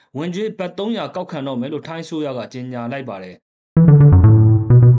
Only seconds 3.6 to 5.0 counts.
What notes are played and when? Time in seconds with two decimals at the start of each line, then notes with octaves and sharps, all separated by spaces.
3.77 E3
3.88 D3
4.00 D3
4.12 F#2
4.24 A2
4.70 B2
4.82 B2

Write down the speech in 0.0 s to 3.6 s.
ဝင်ကြေးဘတ်300ကောက်ခံတော့မယ်လို့ထိုင်းဆိုရကကြေညာလိုက်ပါတယ်